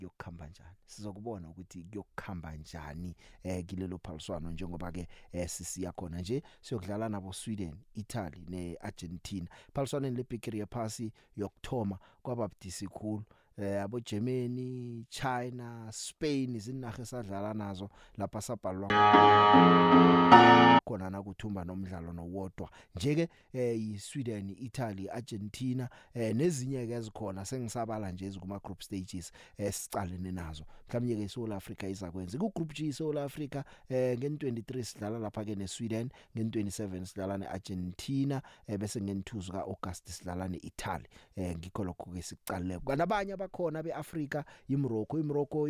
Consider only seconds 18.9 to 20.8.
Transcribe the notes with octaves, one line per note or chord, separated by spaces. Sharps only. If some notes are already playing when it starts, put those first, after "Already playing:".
Already playing: G#2 G#5
G#2
F2
F2
A#2 F#5 A#5